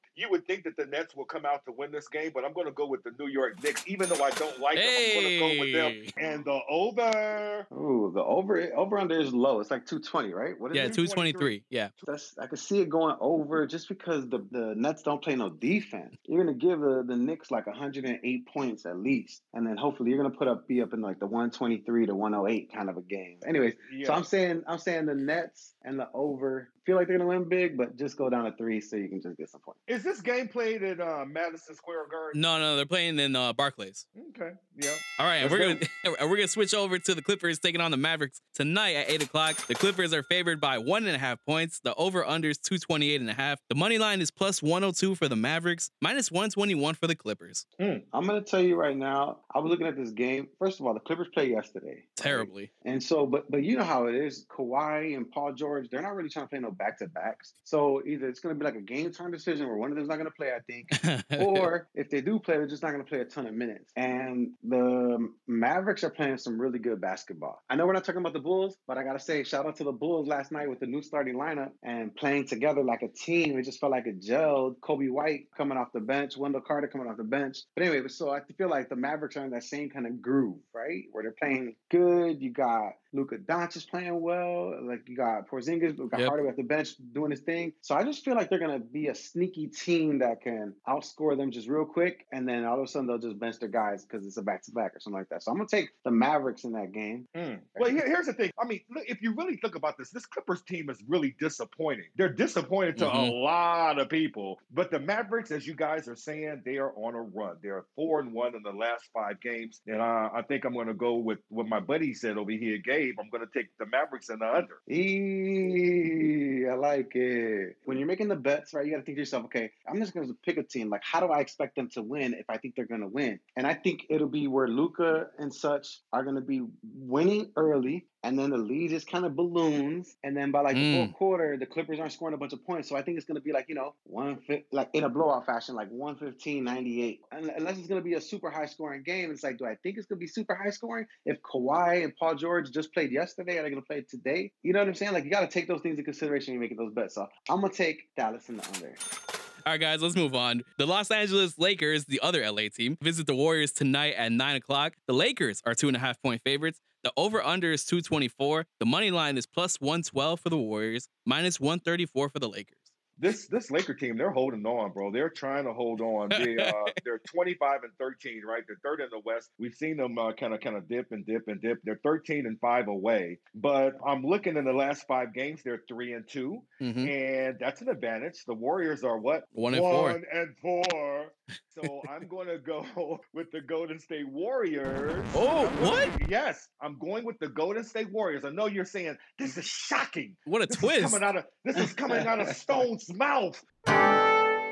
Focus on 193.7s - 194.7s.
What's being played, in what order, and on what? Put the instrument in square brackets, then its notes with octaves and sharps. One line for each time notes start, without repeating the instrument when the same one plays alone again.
[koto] G#3 B3 D4 G4 [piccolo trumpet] A4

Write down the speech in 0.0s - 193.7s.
You would think that the Nets will come out to win this game, but I'm going to go with the New York Knicks, even though I don't like them. I'm going to go with them and the over. Ooh, the over over under is low. It's like 220, right? What is Yeah, it? two twenty three. Yeah. That's I could see it going over just because the, the Nets don't play no defense. You're gonna give the, the Knicks like 108 points at least, and then hopefully you're gonna put up be up in like the 123 to 108 kind of a game. Anyways, Yeah. so I'm saying I'm saying the Nets and the over feel like they're gonna win big, but just go down to three so you can just get some points. Is this game played at uh, Madison Square Garden? No, no, they're playing in uh, Barclays. Okay. Yeah. All right, Let's we're gonna we're gonna switch over to the Clippers taking on the Mavericks tonight at eight o'clock. The Clippers are favored by one and a half points. The over under is two twenty eight and a half. The money line is plus one hundred two for the Mavericks, minus one twenty one for the Clippers. I'm gonna tell you right now. I was looking at this game. First of all, the Clippers played yesterday. right? Terribly. And so, but but you know how it is. Kawhi and Paul George, they're not really trying to play no back to backs. So either it's going to be like a game time decision where one of them's not going to play, I think, or if they do play, they're just not going to play a ton of minutes. And the Mavericks are playing some really good basketball. I know we're not talking about the Bulls, but I got to say, shout out to the Bulls last night with the new starting lineup and playing together like a team. It just felt like it gelled. Coby White coming off the bench, Wendell Carter coming off the bench. But anyway, so I feel like the Mavericks are in that same kind of groove, right? Where they're playing good. You got Luka Doncic playing well. Like you got Porzingis, we got Yep. Hardaway the bench doing his thing. So I just feel like they're gonna be a sneaky team that can outscore them just real quick, and then all of a sudden they'll just bench their guys because it's a back to back or something like that. So I'm gonna take the Mavericks in that game. Mm. Well, here- here's the thing. I mean, look, if you really think about this, this Clippers team is really disappointing. They're disappointed to a Mhm. lot of people. But the Mavericks, as you guys are saying, they are on a run. They're four and one in the last five games. And uh, I think I'm going to go with what my buddy said over here, Gabe. I'm going to take the Mavericks in the under. Eee, I like it. When you're making the bets, right, you got to think to yourself, okay, I'm just going to pick a team. Like, how do I expect them to win if I think they're going to win? And I think it'll be where Luka and such are going to be winning early, and then the lead just kind of balloons, and then by like the Mm. fourth quarter, the Clippers aren't scoring a bunch of points. So I think it's going to be like you know one like in a blowout fashion, like 115, 98. Unless it's going to be a super high scoring game, it's like, do I think it's going to be super high scoring? If Kawhi and Paul George just played yesterday, are they going to play today? You know what I'm saying? Like you got to take those things into consideration when you're making those bets. So I'm gonna take Dallas in the under. All right, guys, let's move on. The Los Angeles Lakers, the other LA team, visit the Warriors tonight at 9 o'clock. The Lakers are two and a half point favorites. The over under is 224. The money line is plus 112 for the Warriors, minus 134 for the Lakers. This this Laker team, they're holding on, bro. They're trying to hold on. They uh, they're 25 and 13, right? They're third in the West. We've seen them kind of kind of dip and dip and dip. They're 13 and five away. But I'm looking in the last five games, they're three and 2 Mhm. and that's an advantage. The Warriors are what One and four. One and four. So I'm going to go with the Golden State Warriors. Oh, what? Yes, I'm going with the Golden State Warriors. I know you're saying this is shocking. What a This twist. is coming out of this is coming out of Stone mouth.